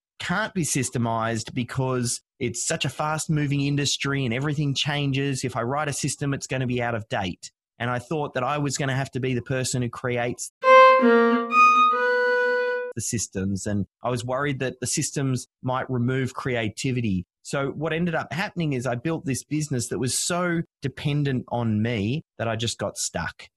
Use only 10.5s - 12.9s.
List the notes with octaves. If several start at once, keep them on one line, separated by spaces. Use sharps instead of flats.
C5
A#3
D#6
B4